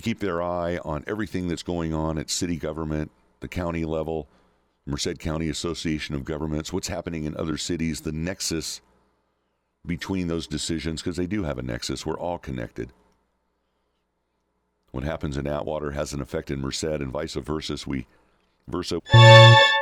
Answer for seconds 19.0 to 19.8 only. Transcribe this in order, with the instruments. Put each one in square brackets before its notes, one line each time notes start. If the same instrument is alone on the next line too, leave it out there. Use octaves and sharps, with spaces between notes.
[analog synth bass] A#2 [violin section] C#5 A5 A6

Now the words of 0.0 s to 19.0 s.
keep their eye on everything that's going on at city government, the county level, Merced County Association of Governments, what's happening in other cities, the nexus between those decisions, because they do have a nexus. We're all connected. What happens in Atwater has an effect in Merced and vice versa. We versa,